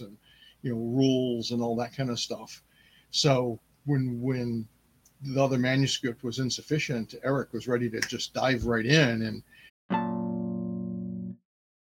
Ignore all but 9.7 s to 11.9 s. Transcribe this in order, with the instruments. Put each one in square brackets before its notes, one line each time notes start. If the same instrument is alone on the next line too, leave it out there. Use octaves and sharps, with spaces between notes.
[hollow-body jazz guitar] F#2 A#2 A5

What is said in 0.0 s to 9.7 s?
and you know rules and all that kind of stuff. So when when the other manuscript was insufficient, Eric was ready to just dive right in and